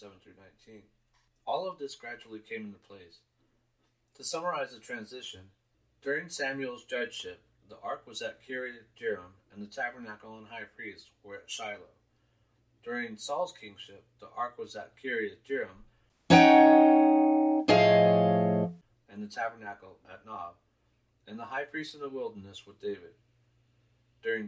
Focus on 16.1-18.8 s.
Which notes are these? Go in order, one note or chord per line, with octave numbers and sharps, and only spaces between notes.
C#4 D#4 C#5 D#5 F#5 G5
A2 F3 G#4 C#5 D#5 F5